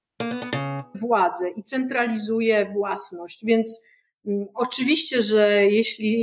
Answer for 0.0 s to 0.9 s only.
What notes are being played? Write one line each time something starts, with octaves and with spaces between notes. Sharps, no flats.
A#3
B3
B3
C#3